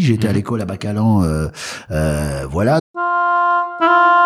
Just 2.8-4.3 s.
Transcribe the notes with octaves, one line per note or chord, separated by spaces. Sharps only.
F4
E4
F4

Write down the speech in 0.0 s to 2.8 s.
J'étais à Mhm. l'école à Bacalan, euh, euh, voilà.